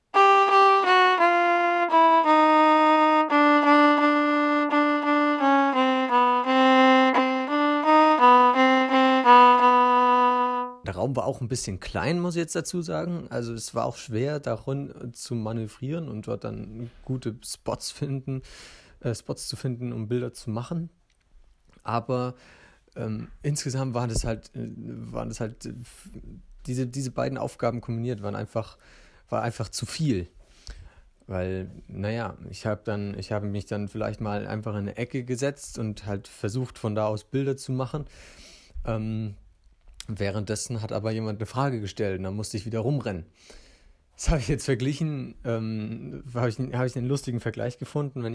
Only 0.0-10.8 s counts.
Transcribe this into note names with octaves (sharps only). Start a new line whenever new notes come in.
G4
G4
F#4
F4
E4
D#4
D4
D4
D4
D4
D4
C#4
C4
B3
C4
C4
D4
D#4
B3
C4
C4
B3
B3